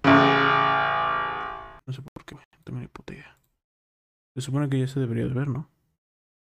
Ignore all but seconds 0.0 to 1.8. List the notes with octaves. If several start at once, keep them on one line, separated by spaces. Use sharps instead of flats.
A1 C#3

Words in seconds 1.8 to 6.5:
No sé por qué, güey. No tengo ni puta idea. Se supone que ya se debería de ver, ¿no?